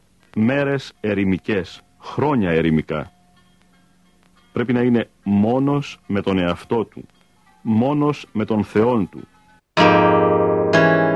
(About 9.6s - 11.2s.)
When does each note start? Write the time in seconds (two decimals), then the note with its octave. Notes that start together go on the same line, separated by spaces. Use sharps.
9.77 F2 G#2 A#3 G4
10.73 E3 C#4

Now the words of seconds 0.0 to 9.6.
μέρες ερημικές, χρόνια ερημικά. Πρέπει να είναι μόνος με τον εαυτό του, μόνος με τον Θεόν του,